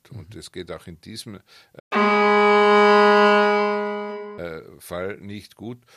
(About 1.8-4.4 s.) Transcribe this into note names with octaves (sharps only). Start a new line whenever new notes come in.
G#3 B5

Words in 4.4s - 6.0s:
Fall nicht gut.